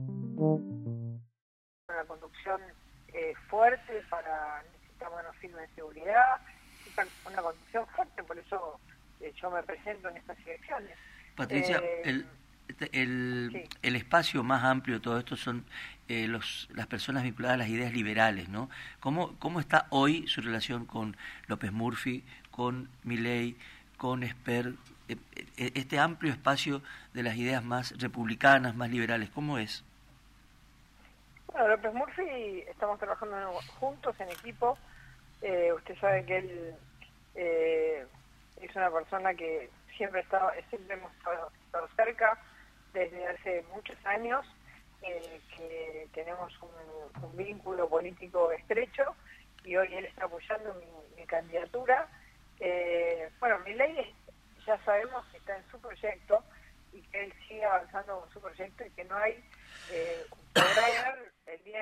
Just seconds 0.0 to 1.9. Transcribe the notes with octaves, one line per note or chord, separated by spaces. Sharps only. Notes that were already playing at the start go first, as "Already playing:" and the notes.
Already playing: C3
G3
A#3
D#3 G3
D4
A#2
A#2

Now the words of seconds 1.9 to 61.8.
una conducción eh, fuerte para, necesita manos firmes de seguridad, necesita una conducción fuerte, por eso yo me presento en estas elecciones. Patricia, eh, el, el, el, espacio más amplio de todo esto son eh, los, las personas vinculadas a las ideas liberales, ¿no? ¿Cómo, ¿Cómo está hoy su relación con López Murphy, con Milley, con Esper, eh, este amplio espacio de las ideas más republicanas, más liberales, ¿cómo es? Bueno, López Murphy estamos trabajando juntos en equipo. usted sabe que él es una persona que siempre estado, siempre hemos estado, cerca desde hace muchos años, eh, que tenemos un, vínculo político estrecho y hoy él está apoyando mi, candidatura. Eh, bueno, mi ley ya sabemos que está en su proyecto y que él sigue avanzando con su proyecto y que no hay, eh, podrá haber el día